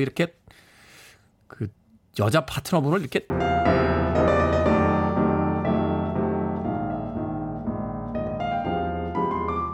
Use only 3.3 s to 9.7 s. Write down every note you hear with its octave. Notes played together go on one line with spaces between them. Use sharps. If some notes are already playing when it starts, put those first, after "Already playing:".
Already playing: F#1 E2 C3 F3
F5
F#1 E2 C3 F3 E5
F#1 E2 C3 F3 D#5
D5
D#5
D#5
F2 C3 D#3 F#3 A3 D5
F2 C3 D#3 F#3 A3
F2 C3 D#3 F#3 A3 E5
F2 C3 D#3 F#3 A3
A#1 G#2 D#3 F5
E5
A#1 G#2 D#3
A#1 G#2 D#3
A#1 G#2 D#3 D#5
D#5
F5
G5
E2 C3 F3 G#3 F5
E2 C3 F3 G#3 B5
C6
D6